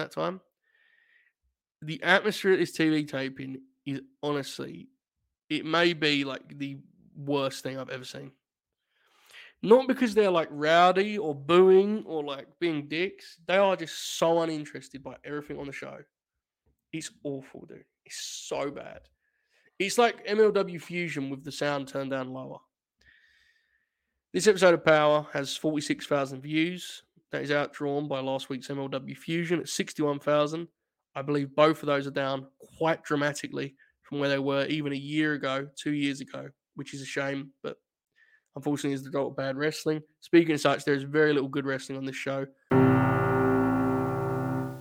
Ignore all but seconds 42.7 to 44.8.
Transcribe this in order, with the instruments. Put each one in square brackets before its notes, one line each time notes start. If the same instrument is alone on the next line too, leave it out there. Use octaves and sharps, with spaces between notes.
[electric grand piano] A1 C3